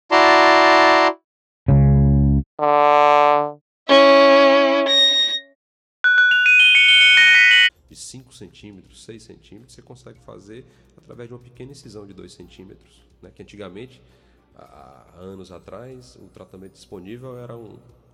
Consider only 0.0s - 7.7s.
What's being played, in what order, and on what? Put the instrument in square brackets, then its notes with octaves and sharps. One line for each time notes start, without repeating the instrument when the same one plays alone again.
[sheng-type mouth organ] E4 F#4 D5 A5 A#5 C6
[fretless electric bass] C#2 C#3
[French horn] D3
[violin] C#4 E4
A#6
[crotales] F#6
F#6
F7
D#7
G7
C#7
G7
C#7
A#6
B6
F#7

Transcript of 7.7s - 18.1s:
de 5 centímetros, 6 centímetros, você consegue fazer através de uma pequena incisão de 2 centímetros, né? que antigamente, há anos atrás, o tratamento disponível era um,